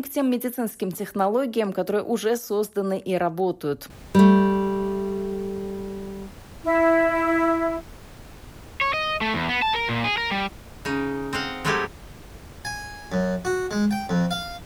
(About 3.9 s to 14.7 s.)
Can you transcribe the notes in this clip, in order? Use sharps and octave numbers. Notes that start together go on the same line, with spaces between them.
G3 A3
E4
C#5
D#5
A3
E2
B3
A5
A#4
A#2
G#4
A#4
G3
C#3 D#4
C4 D#5 F5 F#5
F#3 G#3 A3 D#4 E4 G4
G#5
F#2
F#4
G#3
G5
F2
F5